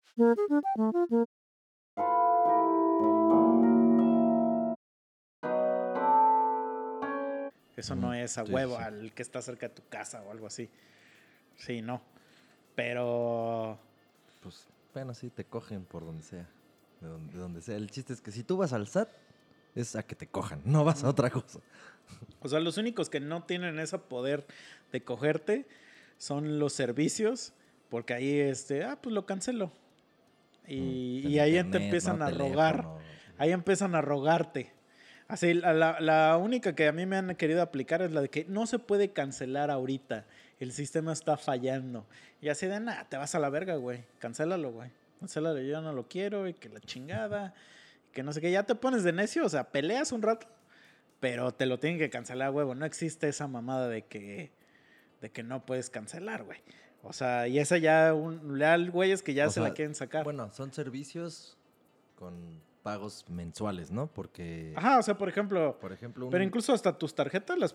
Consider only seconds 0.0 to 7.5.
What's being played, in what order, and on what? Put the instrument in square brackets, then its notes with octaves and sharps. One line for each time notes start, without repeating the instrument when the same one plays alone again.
[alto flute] A#3
G#4
D4
G5
A3
F4
A#3
[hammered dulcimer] F4 A4 B4 F5
E4 G4 A#4
A2 E4
A#2 E3 F#3 A#3
A#4
E5
F#3 B3 D#4 B4
C4 A4 B4 D5
C#4 G5 G#5